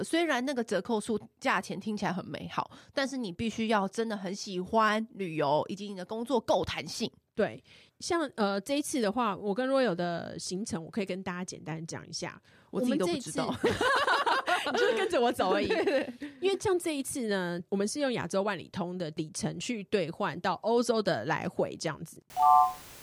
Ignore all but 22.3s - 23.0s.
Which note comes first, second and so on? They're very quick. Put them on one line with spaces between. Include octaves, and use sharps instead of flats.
F#5 A5 D6 C6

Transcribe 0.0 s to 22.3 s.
虽然那个折扣数价钱听起来很美好，但是你必须要真的很喜欢旅游，以及你的工作够弹性。对，像呃这一次的话，我跟 Royal 的行程，我可以跟大家简单讲一下。我自己都不知道。你就是跟着我走而已，因为像这一次呢，我们是用亚洲万里通的里程去兑换到欧洲的来回这样子。